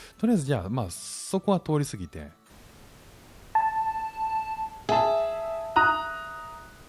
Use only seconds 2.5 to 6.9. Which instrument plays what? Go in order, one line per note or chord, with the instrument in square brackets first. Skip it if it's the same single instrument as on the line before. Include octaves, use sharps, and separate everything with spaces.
[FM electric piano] A5
[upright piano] G#4 A5 [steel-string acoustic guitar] E5
[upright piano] A#5 D#6 F#6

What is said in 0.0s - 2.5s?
とりあえずじゃあ、まあ、そこは通り過ぎて、